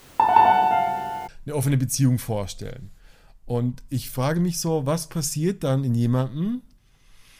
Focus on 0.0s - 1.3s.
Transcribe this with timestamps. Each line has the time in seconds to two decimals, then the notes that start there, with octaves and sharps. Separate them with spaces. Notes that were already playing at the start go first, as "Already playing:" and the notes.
0.20 A5
0.29 F#5
0.36 A5
0.45 F#5
0.71 F5